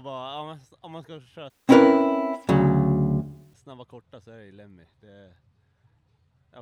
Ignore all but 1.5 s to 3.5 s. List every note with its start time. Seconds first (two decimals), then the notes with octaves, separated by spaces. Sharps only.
1.69 C4 C#4 E4 G#4 A#4 B4
2.49 D2 C#3 F#3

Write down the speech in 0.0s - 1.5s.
bara, om man, om man ska köra